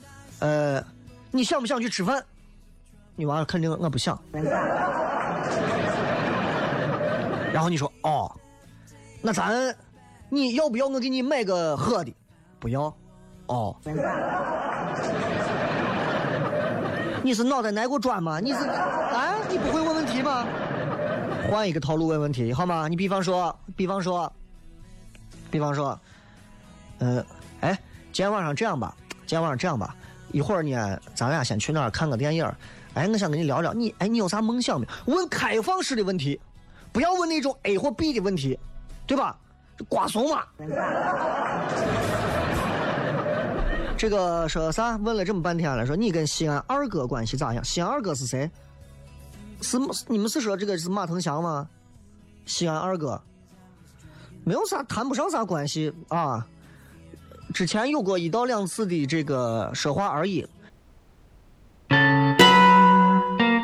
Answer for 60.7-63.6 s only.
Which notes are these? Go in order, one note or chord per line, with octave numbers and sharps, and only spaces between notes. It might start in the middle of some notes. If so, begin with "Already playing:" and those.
C#3 A4
F#3 B4 B5
A#3